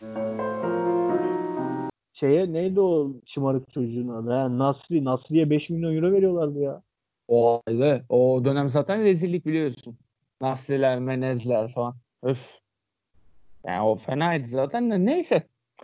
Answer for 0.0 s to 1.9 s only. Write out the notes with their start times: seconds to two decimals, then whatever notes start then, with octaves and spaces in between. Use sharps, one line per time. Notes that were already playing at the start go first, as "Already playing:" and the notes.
Already playing: A2 C#5
0.16 A2 C#5
0.39 C5
0.62 F3 A#4
0.85 F4
1.09 F#3 D#4
1.56 C3 D#4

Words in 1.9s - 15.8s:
şeye neydi o şımarık çocuğun adı? Ha? Nasri. Nasri'ye 5 milyon euro veriyorlardı ya. O ayrı. O dönem zaten rezillik biliyorsun. Nasriler, Menezler falan. Öf. Yani o fenaydı zaten de neyse.